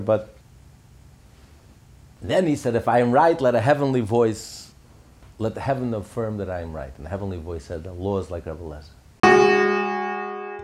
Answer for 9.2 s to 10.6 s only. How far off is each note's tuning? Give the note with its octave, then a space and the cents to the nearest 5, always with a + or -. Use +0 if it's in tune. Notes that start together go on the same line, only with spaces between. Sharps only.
G#3 -30 F#4 +0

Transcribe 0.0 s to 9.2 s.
But then he said, "If I am right, let a heavenly voice let the heaven affirm that I am right. And the heavenly voice said, the law is like Rebbe Lezer.